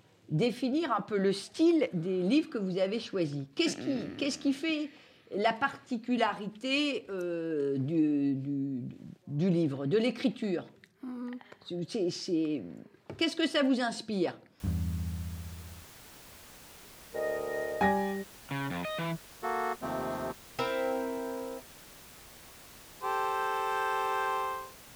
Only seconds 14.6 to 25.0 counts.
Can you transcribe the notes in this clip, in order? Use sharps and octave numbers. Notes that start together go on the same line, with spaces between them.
E2 G2
D2 A#4 D#5
G3 D5 G5 G#5 A#6
C#3
F2
D#5
E3
A#3 F#4 A4
D#2 C3 F3 A3 C4
C4 E4 A#4
G4 A4 C5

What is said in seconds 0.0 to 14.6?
définir un peu le style des livres que vous avez choisis. Qu'est-ce qui, qu'est-ce qui fait la particularité euh, du, du- du livre, de l'écriture? Qu'est-ce que ça vous inspire